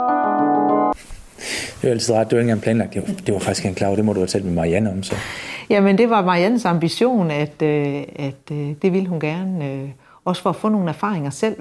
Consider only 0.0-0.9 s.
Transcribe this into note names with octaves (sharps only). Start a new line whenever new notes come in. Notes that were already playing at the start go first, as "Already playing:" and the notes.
Already playing: B3 E4
D4
G#3
D3
G#3
G#3